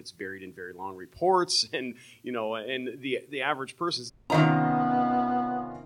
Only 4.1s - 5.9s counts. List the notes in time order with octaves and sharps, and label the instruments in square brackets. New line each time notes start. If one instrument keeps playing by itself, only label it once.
[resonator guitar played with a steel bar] C3 D#3 A#5 [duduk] B3 [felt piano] C#4 F4 D#5